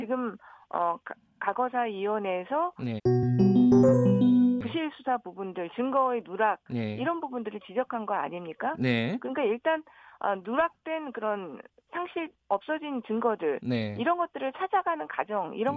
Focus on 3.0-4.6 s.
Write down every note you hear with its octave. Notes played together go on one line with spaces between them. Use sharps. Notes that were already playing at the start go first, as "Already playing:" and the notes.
B2 F#4
B2
G3 F#4
B3
B2 G4
C5
B2
B4
G3
B3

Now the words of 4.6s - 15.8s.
부실 수사 부분들 증거의 누락 네. 이런 부분들을 지적한 거 아닙니까? 네. 그러니까 일단 어, 누락된 그런 상실 없어진 증거들 네. 이런 것들을 찾아가는 과정 이런 음.